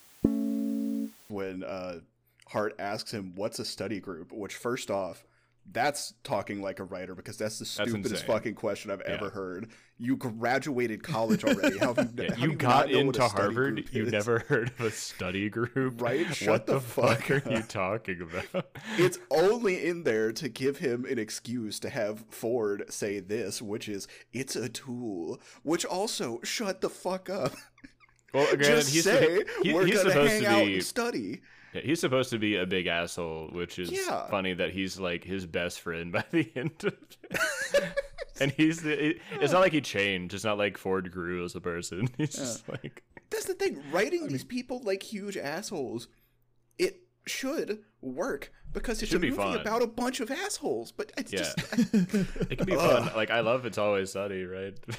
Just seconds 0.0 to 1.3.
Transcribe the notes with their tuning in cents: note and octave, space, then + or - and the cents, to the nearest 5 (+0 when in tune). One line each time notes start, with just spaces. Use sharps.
A3 +15 C#4 +0